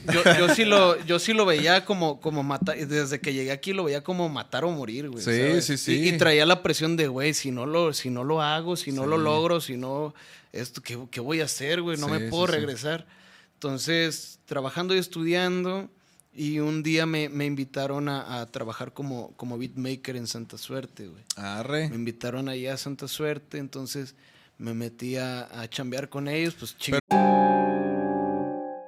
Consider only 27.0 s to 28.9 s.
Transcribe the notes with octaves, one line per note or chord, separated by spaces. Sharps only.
F#2 C#3 F#3 G3 D4 C5 G5 G#5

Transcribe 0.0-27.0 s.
yo, yo sí lo, yo sí lo veía como, como matar, desde que llegué aquí lo veía como matar o morir, güey. Sí, ¿sabes? sí, sí. Y, y traía la presión de, güey, si no lo, si no lo hago, si no lo logro, si no, esto, ¿qué, qué voy a hacer, güey? No Sí, me puedo sí. regresar. Entonces, trabajando y estudiando, y un día me, me invitaron a, a trabajar como, como beatmaker en Santa Suerte, güey. Arre. Me invitaron allá a Santa Suerte, entonces me metí a, a chambear con ellos, pues chingón.